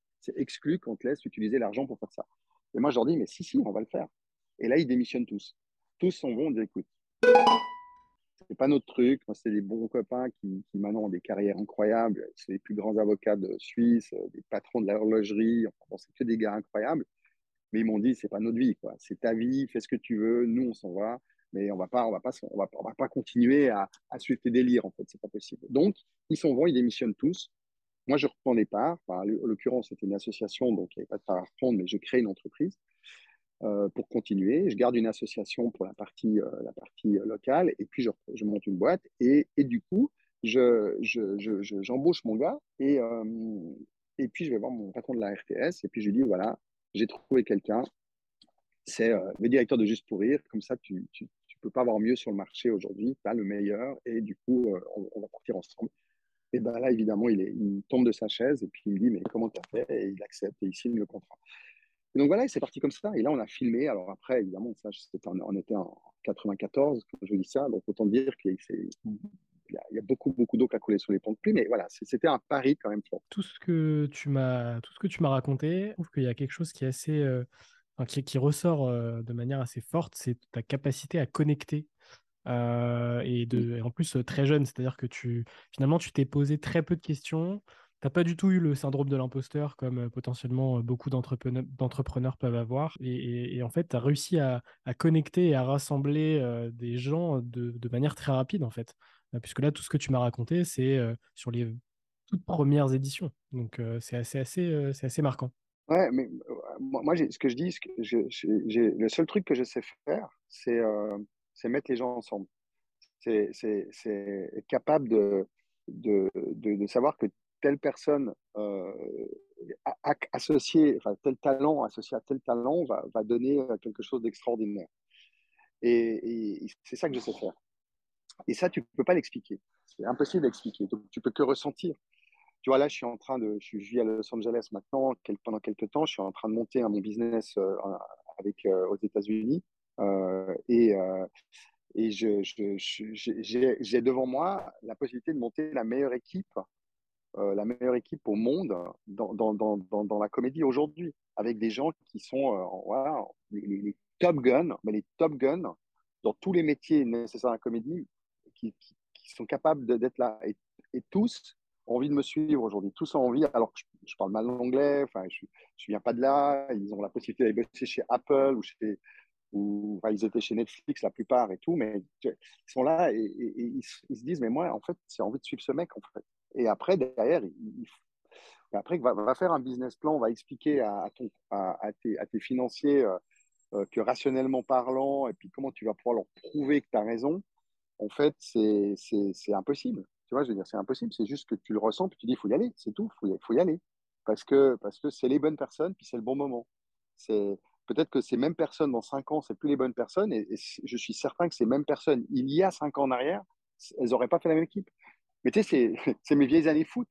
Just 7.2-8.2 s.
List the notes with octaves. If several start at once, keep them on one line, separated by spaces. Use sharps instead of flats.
B4
G#5
B5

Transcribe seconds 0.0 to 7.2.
C'est exclu qu'on te laisse utiliser l'argent pour faire ça. Et moi, je leur dis, mais si, si, on va le faire. Et là, ils démissionnent tous. Tous sont bons, on dit, écoute,